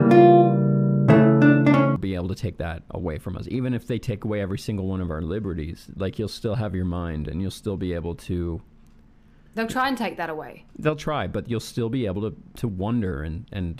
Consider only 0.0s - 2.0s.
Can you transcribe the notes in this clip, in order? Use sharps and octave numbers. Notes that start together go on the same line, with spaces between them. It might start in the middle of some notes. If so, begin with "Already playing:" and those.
Already playing: C#3 E3 G3 A#3
F4
C#3 E3 A3 E4
D4
D4
C#4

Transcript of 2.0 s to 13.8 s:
be able to take that away from us even if they take away every single one of our liberties like you'll still have your mind and you'll still be able to They'll try and take that away. they'll try, but you'll still be able to to wonder and and